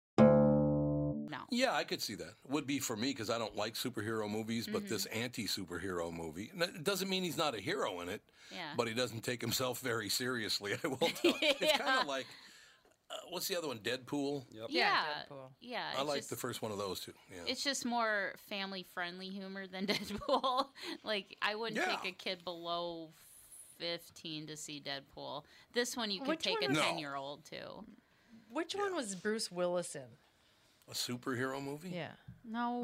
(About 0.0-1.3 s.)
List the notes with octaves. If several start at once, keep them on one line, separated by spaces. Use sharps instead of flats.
D2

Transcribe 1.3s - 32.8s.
now. Yeah, I could see that. Would be for me because I don't like superhero movies, Mm-hmm. but this anti-superhero movie it doesn't mean he's not a hero in it. Yeah. But he doesn't take himself very seriously. I will tell. you. It's kind of like uh, what's the other one? Deadpool. Yep. Yeah, Yeah, Deadpool. yeah. I like just- the first one of those two. Yeah. It's just more family friendly humor than Deadpool. like I wouldn't Yeah. take a kid below fifteen to see Deadpool. This one you could Which take a one was- No. ten year old too. Which one was Bruce Willis in? a superhero movie. Yeah. No,